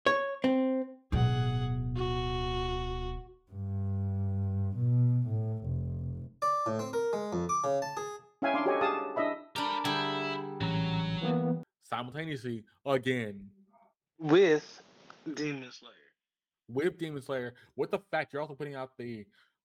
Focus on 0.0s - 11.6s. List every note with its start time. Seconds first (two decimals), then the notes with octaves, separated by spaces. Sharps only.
0.06 C#5
0.44 C4
1.12 D1 B2 G#4 F#5
1.96 F#4
3.51 G2
4.77 B2
5.27 A2
5.66 F1
6.42 D5
6.66 A2
6.79 C4
6.93 A#4
7.13 G#3
7.33 F2
7.49 D6
7.64 C#3
7.82 A5
7.97 G#4
8.42 C#4 E4 E5 F5 G5 G#5
8.54 D4 F5 C6 D6
8.66 F#4 G4 A4 C#5 D#5 G#5
8.81 G4 G#4 F5 A5 D#6
9.16 D4 E4 D#5 E5 B5
9.56 D4 G4 A#4 B5
9.85 D3 G3 E4 G#4
10.61 A1 F#3 A#5
11.22 E3 A#3 B3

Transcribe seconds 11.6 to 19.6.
simultaneously again with Demon Slayer. With Demon Slayer, with the fact you're also putting out the